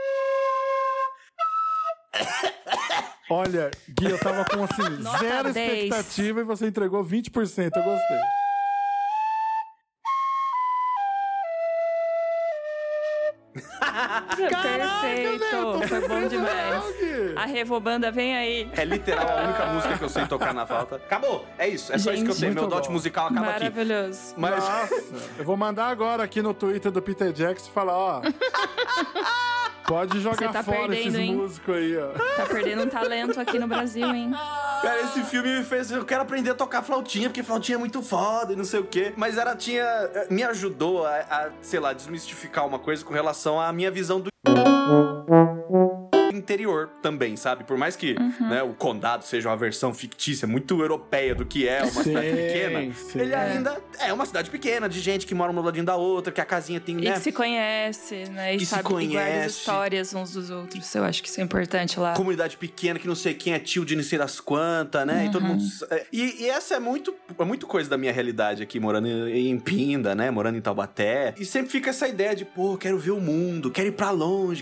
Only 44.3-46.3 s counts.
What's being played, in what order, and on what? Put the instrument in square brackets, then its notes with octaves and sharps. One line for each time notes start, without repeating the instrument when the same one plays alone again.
[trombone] B2 [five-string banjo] C#4
[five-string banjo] B3
C#4
[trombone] D3
E3
F#3
[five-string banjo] E4 G4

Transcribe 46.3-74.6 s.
interior também, sabe? Por mais que Uhum. né, o condado seja uma versão fictícia, muito europeia do que é uma Sim, cidade pequena, sim. ele É. ainda é uma cidade pequena, de gente que mora uma do ladinho da outra, que a casinha tem, E né? que se conhece, né? E, Que se sabe e guarda conhece. as histórias uns dos outros. Eu acho que isso é importante lá. comunidade pequena que não sei quem é tio de não sei das quantas, né? E todo Uhum. mundo. é, E, e essa é muito, é muito coisa da minha realidade aqui, morando em, Pinda, né? Morando em Taubaté. E sempre fica essa ideia de, pô, quero ver o mundo, quero ir pra longe,